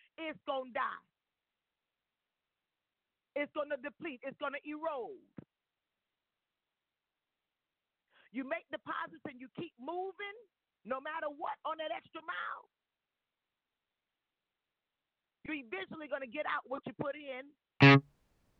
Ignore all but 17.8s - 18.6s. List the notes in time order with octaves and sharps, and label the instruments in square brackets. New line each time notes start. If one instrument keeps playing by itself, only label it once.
[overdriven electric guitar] C#3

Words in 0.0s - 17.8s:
It's gonna die. It's gonna deplete. It's gonna erode. You make deposits and you keep moving, no matter what, on that extra mile. You're eventually gonna get out what you put in,